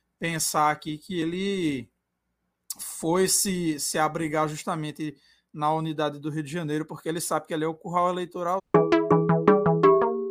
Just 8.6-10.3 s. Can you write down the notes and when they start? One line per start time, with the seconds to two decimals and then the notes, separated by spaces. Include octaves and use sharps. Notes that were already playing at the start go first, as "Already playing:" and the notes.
8.74 E3 G#4
8.92 E4
9.10 E3 G#4
9.29 E3
9.47 G3 G#4
9.66 E3
9.83 E4 G4
10.01 A#3